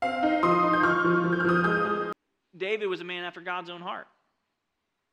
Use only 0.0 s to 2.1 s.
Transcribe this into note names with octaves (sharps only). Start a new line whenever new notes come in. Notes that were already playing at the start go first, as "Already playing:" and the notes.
C4 F5
D#4
F3 C6 D#6
D#4
G6
F3 C#6 F6
F3
F3
G6
F6
F3 D#6 G6
G#3 D#6 G6
G#3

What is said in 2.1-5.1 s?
David was a man after God's own heart.